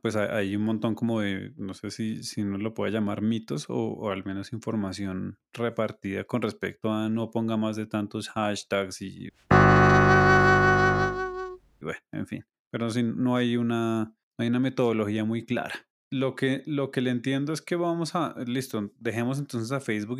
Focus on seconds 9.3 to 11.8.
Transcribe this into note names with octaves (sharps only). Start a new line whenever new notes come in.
G1 F#4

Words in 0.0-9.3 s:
Pues hay un montón como de, no sé si, si uno lo puede llamar mitos o, al menos información repartida con respecto a no ponga más de tantos hashtags y